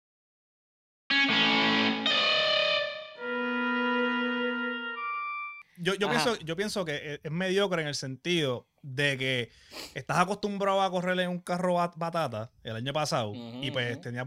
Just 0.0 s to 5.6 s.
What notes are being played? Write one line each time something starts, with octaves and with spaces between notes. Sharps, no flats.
C#4
A2 C#4
D5 D#5
B3 A#4 B4
D6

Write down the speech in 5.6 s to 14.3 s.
yo, yo, pienso, yo pienso que es, es mediocre en el sentido de que estás acostumbrado a correr en un carro bat- batata el año pasado y pues tenías